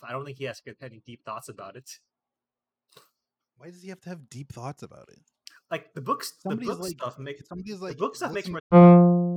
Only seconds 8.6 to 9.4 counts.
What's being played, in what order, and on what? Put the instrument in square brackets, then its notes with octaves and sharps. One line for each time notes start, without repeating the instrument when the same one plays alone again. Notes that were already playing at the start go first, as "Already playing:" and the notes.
[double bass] F3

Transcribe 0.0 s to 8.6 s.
I don't think he has any deep thoughts about it. Why does he have to have deep thoughts about it? Like the books, Somebody's the book like, stuff make somebody's like, book stuff makes more